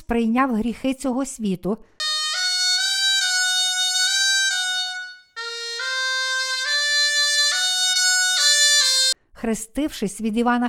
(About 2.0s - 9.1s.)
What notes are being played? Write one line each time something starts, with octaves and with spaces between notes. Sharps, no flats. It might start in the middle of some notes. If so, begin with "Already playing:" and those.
Already playing: D#5
F#5
G5
F#5
G5
F#5
A#4
C5
D5
F#5
F#5
D5
C5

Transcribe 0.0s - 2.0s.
прийняв гріхи цього світу,